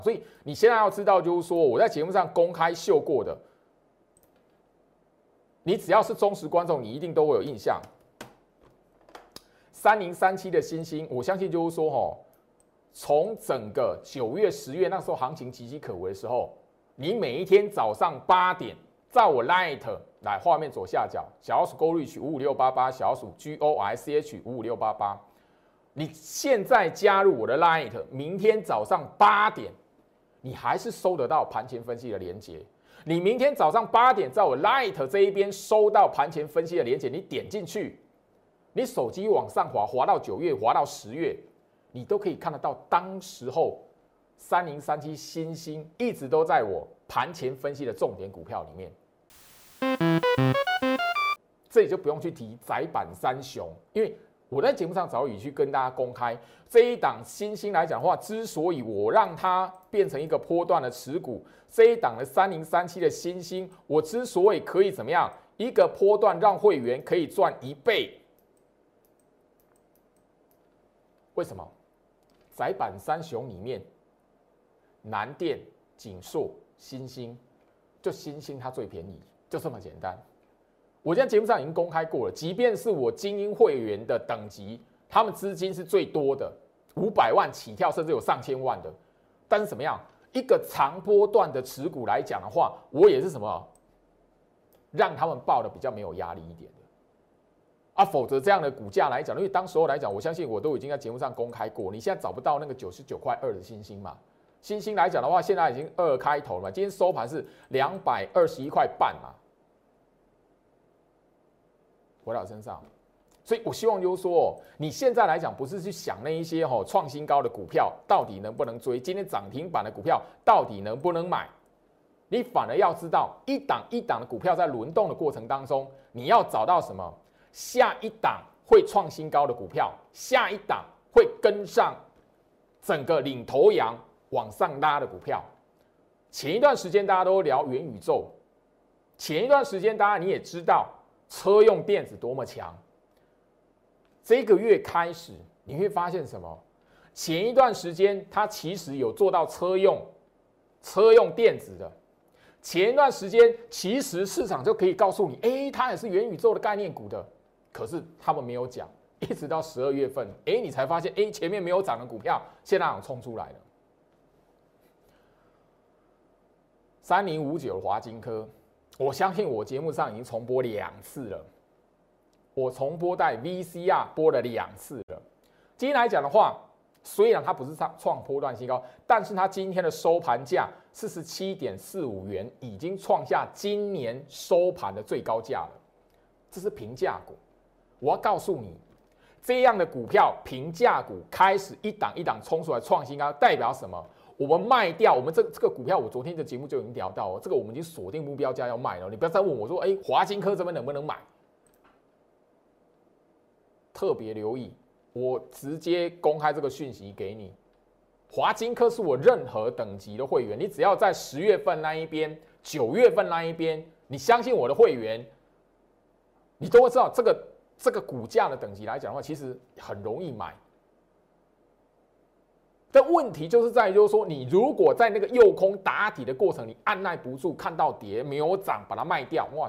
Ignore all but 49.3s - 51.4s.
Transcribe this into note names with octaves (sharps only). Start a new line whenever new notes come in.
C4
E3
B4
C3
C#5
F#5
C4
F5
D6